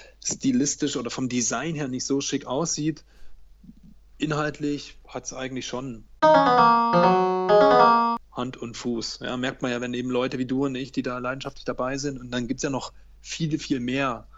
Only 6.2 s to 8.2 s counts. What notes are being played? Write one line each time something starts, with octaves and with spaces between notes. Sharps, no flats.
D#4
C#4
B3
A#3
F3
F#3
G#3
C#4
B3
A#3